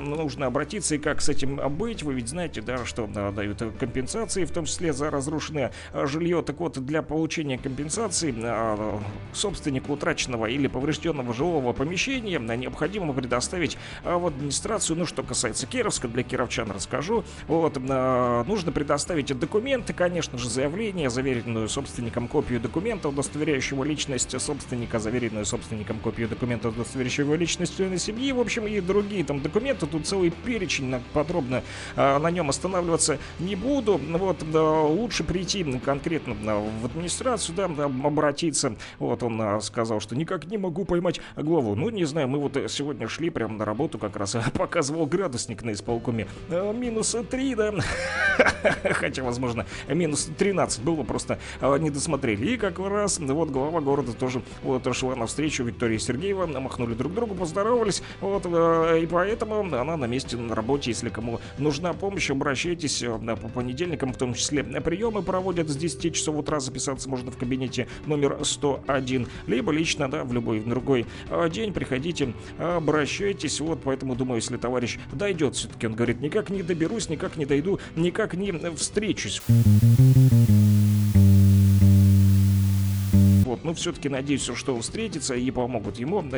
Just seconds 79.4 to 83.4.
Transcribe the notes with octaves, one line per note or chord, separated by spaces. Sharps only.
A#2
G#2
A#2
C3
C3
A#2
G#2
G2
G2
G2